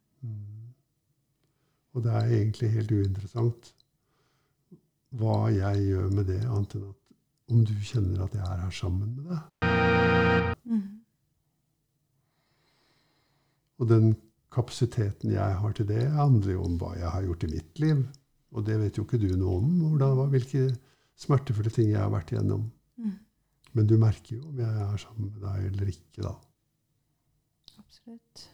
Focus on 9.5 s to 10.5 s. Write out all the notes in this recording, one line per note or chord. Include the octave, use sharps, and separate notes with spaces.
F2 A#2 E3 A#4 G5 D#6